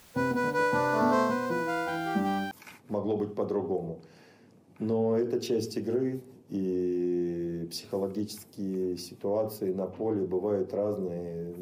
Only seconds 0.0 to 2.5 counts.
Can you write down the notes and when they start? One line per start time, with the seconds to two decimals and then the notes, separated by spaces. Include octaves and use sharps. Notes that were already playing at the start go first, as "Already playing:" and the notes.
0.16 C3 C4 B4
0.30 B2 B3 B4
0.44 D3 D4
0.53 B4
0.59 D3 D4
0.73 C3 C4 D4
0.92 A3
1.01 B2 B3
1.11 C5
1.29 B2 B3 B4
1.49 F3 B4
1.59 E3
1.67 F5
1.87 E3 G5
2.06 G4
2.15 G2 G3
2.24 G5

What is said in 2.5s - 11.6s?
могло быть по-другому. Но это часть игры, и психологические ситуации на поле бывают разные.